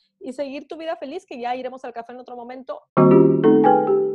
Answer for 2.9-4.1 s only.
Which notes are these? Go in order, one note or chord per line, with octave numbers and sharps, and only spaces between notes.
D#3 G3 A#3 C4 F#4 D#5
C#4 F4 G4
A3 C4 D#4 A4
G#4 B4 G5 G#5
G4